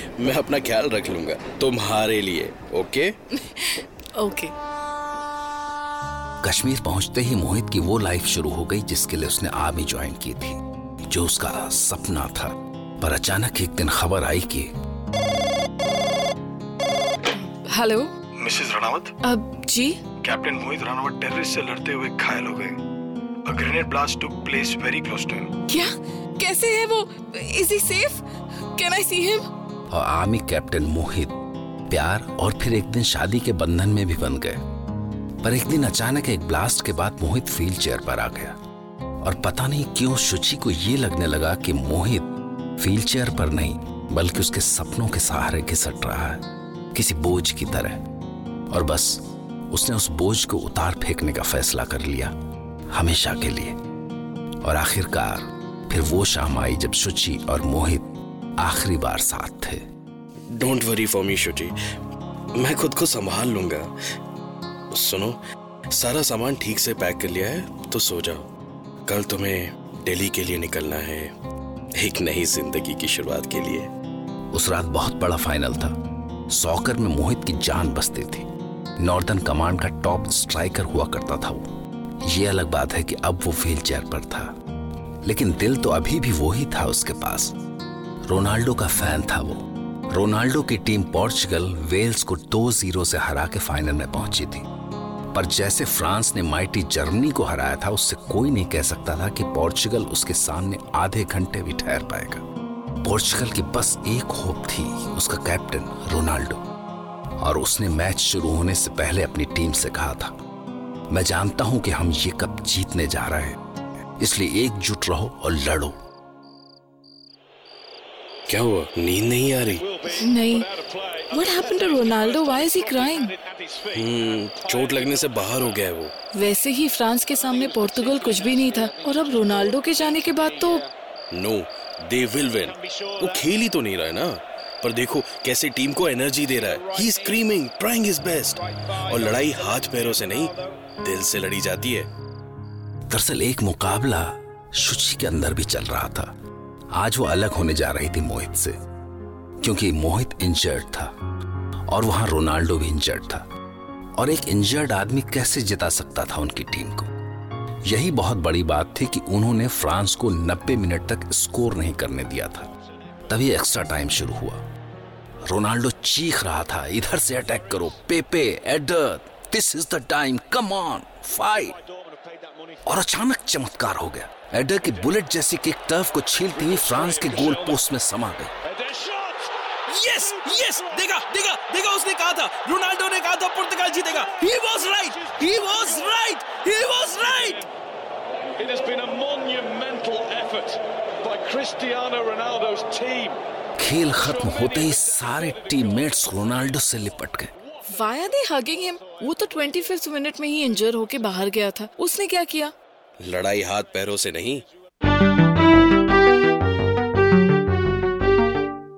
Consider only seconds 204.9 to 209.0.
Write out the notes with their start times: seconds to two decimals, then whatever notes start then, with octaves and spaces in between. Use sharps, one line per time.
205.03 G1 D4
205.20 G3
205.38 E3
205.55 F#2 E4
205.73 G1
205.91 G3
206.08 G1 G4
206.27 B3
206.44 E3
206.61 F#2 A#4
206.79 G1
206.97 B3
207.14 G1 G4
207.32 F#3
207.49 D3
207.67 F#2 F#4
207.85 G1
208.03 F#3
208.21 G1 G4
208.38 A#3
208.55 D3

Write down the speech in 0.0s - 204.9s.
मैं अपना ख्याल रख लूँगा तुम्हारे लिए ओके? ओके। कश्मीर पहुँचते ही मोहित की वो लाइफ शुरू हो गई जिसके लिए उसने आर्मी ज्वाइन की थी जो उसका सपना था। पर अचानक एक दिन खबर आई कि हेलो? मिसेस राणावत? अब जी? कैप्टन मोहित राणावत टेररिस्ट से लड़ते हुए घायल हो गए। A grenade blast took place very close to him क्या? कैसे है वो? Is he safe can I see him और आर्मी कैप्टन मोहित प्यार और फिर एक दिन शादी के बंधन में भी बन गए। पर एक दिन अचानक एक ब्लास्ट के बाद मोहित व्हील चेयर पर आ गया। और पता नहीं क्यों शुचि को ये लगने लगा कि मोहित व्हील चेयर पर नहीं, बल्कि उसके सपनों के सहारे घिसट रहा है, किसी बोझ की तरह। और बस, उसने उस बोझ को उतार फेंकने का फैसला कर लिया, हमेशा के लिए। और आखिरकार, फिर वो शाम आई जब शुचि और मोहित आखिरी बार साथ थे। Don't worry for me Shuchi. मैं खुद को संभाल लूँगा। सुनो, सारा सामान ठीक से पैक कर लिया है तो सो जाओ। कल तुम्हें दिल्ली के लिए निकलना है। एक नई ज़िंदगी की शुरुआत के लिए। उस रात बहुत बड़ा फाइनल था। सॉकर में मोहित की जान बसती थी। नॉर्दर्न कमांड का टॉप स्ट्राइकर हुआ करता था वो। ये अलग बात है कि अब वो व्हील चेयर पर था। लेकिन दिल तो अभी भी वो ही था उसके पास। रोनाल्डो का फ़ैन था वो। रोनाल्डो की टीम पोर्चुगल, वेल्स को दो ज़ीरो से हरा के फाइनल में पहुँची थी। पर जैसे फ्रांस ने माइटी जर्मनी को हराया था उससे कोई नहीं कह सकता था कि पोर्चुगल उसके सामने आधे घंटे भी ठहर पाएगा। पोर्चुगल की बस एक होप थी उसका कैप्टन रोनाल्डो। और उसने मैच शुरू होने से पहले अपनी टीम से कहा था मैं जानता हूँ कि हम ये कप जीतने जा रहे हैं। इसलिए एकजुट रहो और लड़ो। क्या हुआ? नींद नहीं आ रही। नहीं। What happened to Ronaldo? Why is he crying? हम्म, चोट लगने से बाहर हो गया है वो। वैसे ही फ्रांस के सामने पोर्तुगल कुछ भी नहीं था और अब रोनाल्डो के जाने के बाद तो नो दे विल विन वो खेल ही तो नहीं रहा है ना। पर देखो कैसे टीम को एनर्जी दे रहा है। He screaming trying his best और लड़ाई हाथ पैरों से नहीं दिल से लड़ी जाती है। दरअसल एक मुकाबला शुचि के अंदर भी चल रहा था। आज वो अलग होने जा रही थी मोहित से। क्योंकि मोहित इंजर्ड था और वहाँ रोनाल्डो भी इंजर्ड था। और एक इंजर्ड आदमी कैसे जिता सकता था उनकी टीम को? यही बहुत बड़ी बात थी कि उन्होंने फ्रांस को 90 मिनट तक स्कोर नहीं करने दिया था। तभी एक्स्ट्रा टाइम शुरू हुआ। रोनाल्डो चीख रहा था, इधर से अटैक करो Pepe Eder this is the time come on fight और अचानक चमत्कार हो गया। एडर की बुलेट जैसी किक टर्फ को छीलती हुई फ्रांस के गोल पोस्ट में समा गई। यस यस देखा देखा देखा उसने कहा था रोनाल्डो ने कहा था पुर्तगाल जीतेगा। He was right he was right he was right It has been a monumental effort by Cristiano Ronaldo's team. खेल खत्म होते ही सारे टीममेट्स रोनाल्डो से लिपट गए। Why are they hugging him? वो तो 25th मिनट में ही इंजर होके बाहर गया था। उसने क्या किया? लड़ाई हाथ पैरों से नहीं